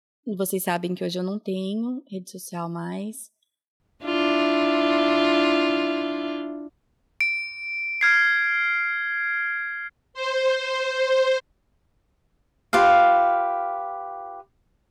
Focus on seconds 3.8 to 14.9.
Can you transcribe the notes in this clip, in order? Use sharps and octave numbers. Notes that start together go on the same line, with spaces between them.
D4 E4 F4
D7
F6 G#6 C7
C5
F4 G4 B4 F5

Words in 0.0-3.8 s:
Vocês sabem que hoje eu não tenho rede social mais.